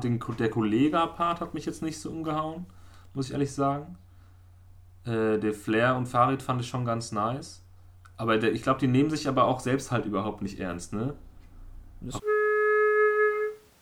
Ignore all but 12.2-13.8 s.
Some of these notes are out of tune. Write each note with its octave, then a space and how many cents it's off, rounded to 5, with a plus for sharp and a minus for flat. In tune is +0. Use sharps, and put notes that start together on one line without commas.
G#4 +35